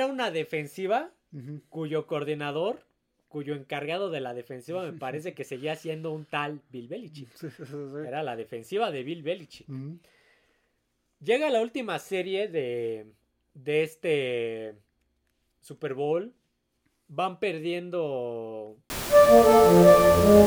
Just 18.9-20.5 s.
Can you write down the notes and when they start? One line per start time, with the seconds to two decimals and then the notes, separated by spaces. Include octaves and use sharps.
19.12 D5
19.28 A#3
19.43 A4
19.64 F3
19.84 D5
20.06 F2
20.20 G#3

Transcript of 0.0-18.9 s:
era una defensiva cuyo coordinador cuyo encargado de la defensiva me parece que seguía siendo un tal Bill Belichick. Era la defensiva de Bill Belichick. Llega la última serie de, de este Super Bowl. Van perdiendo